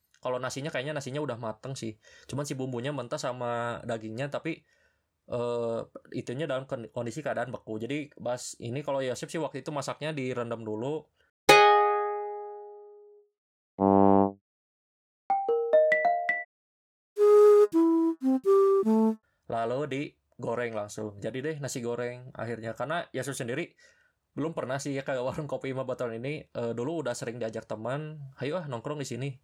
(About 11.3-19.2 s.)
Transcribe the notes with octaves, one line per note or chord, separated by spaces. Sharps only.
G#4 D#5 F#5 G#5
G2
G5
A#4
D#5
B6
F5
B6
G#4
E4
C4
G4
A3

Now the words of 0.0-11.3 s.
Kalau nasinya kayaknya nasinya udah mateng sih. Cuman si bumbunya mentah sama dagingnya tapi uh, itunya dalam kondisi keadaan beku. Jadi pas ini kalau Yosef sih waktu itu masaknya direndam dulu